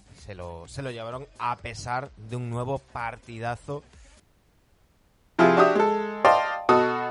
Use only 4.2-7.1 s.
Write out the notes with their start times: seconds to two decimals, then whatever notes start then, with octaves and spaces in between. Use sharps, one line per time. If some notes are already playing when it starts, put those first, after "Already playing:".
5.39 C3 F3 E4 F4 G#4
5.57 D4 F#4 G4 E5 D#6
5.75 G#3 A4
6.25 D5 D#5 F5 G5 A5 C6
6.69 B2 F#4 A4 D#6